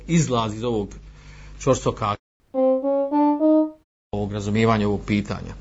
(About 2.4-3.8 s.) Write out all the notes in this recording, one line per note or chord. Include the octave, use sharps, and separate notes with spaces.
C4
C#4
D4
D#4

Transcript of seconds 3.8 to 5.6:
ovog razumijevanja ovog pitanja.